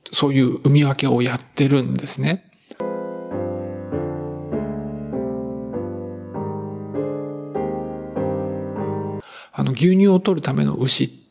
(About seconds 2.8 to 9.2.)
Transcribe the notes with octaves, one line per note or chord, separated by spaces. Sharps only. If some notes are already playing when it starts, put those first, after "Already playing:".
Already playing: F3 G#3 C4 F4 B4
G2 F3 C4
F2 D3 F3
D2 D3 G#3
D2 C3 G3 C4
G2 F3 B3
G#2 D#3 G3
D3 G#3 D4 G#4 C5
D#2 D#3 G#3 C4 G4
G2 D#3 G3 C4 G4
G#2 D#3 G3